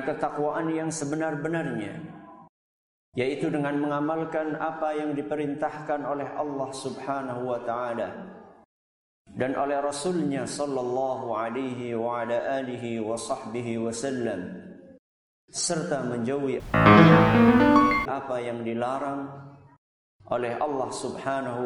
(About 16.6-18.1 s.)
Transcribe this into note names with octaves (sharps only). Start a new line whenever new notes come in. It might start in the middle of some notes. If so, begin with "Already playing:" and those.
A1
G#2
E3
A2
A#3
B3
D4
C#6
C7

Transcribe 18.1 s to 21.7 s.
apa yang dilarang oleh Allah Subhanahu